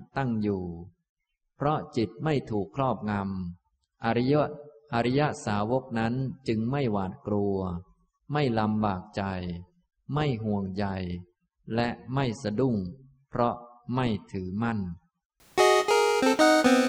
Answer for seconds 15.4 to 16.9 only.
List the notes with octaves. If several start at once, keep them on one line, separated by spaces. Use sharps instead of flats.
F#4 G#4 D#5
G#4 A#4
C4 A4
D#4 D#5 F#5
B3 C4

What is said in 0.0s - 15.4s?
ตั้งอยู่เพราะจิตไม่ถูกครอบงำ อริยอริยสาวกนั้นจึงไม่หวาดกลัวไม่ลำบากใจไม่ห่วงใยและไม่สะดุ้งเพราะไม่ถือมั่น